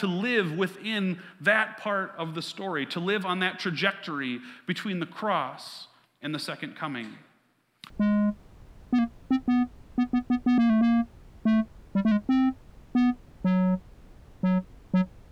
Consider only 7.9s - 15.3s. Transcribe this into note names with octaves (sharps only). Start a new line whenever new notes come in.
G#3
B3
A#3
C4
B3
B3
B3
B3
B3
A#3
A3
A#3
A3
G3
A3
G#3
C4
B3
F#3
F#3
F#3